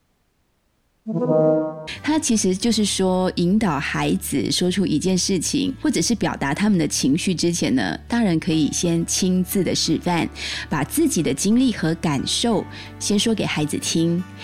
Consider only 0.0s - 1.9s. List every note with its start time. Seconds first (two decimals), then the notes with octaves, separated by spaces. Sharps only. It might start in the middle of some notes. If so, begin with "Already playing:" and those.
1.06 A3
1.13 E3
1.20 B3
1.27 D#3